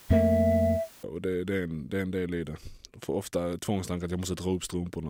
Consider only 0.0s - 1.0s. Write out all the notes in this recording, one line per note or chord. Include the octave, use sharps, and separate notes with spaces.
F2 A3 A#3 E5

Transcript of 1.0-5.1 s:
Och det, det, är, en, det är en del i det. För ofta tvångstankar att jag måste dra upp strumporna.